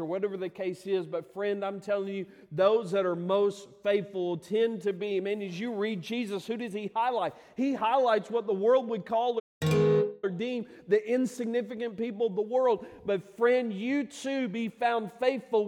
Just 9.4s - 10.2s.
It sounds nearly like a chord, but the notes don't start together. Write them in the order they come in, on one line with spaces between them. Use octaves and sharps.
D#3 B3 G#3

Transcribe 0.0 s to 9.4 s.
or whatever the case is. But, friend, I'm telling you, those that are most faithful tend to be, man, as you read Jesus, who does He highlight? He highlights what the world would call